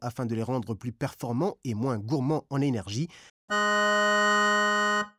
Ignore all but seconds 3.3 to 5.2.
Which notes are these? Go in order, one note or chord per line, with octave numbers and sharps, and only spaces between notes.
G#3 D#5 F#6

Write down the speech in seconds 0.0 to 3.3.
afin de les rendre plus performants et moins gourmands en énergie,